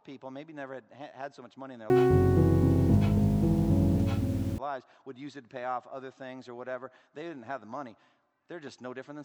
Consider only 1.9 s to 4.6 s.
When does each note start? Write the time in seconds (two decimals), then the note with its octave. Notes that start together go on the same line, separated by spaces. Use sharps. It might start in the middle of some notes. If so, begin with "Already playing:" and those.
Already playing: C3 F#4
2.10 F#1
2.37 E3
2.63 C3
2.89 G#1
3.16 G#1
3.42 E3
3.69 F#2
3.95 A2
4.22 C4